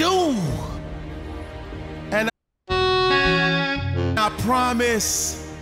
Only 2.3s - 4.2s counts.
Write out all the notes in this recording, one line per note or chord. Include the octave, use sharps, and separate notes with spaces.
E1 C#3 F#4
C#4
E3
F#2 C3
F2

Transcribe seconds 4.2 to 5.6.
I promise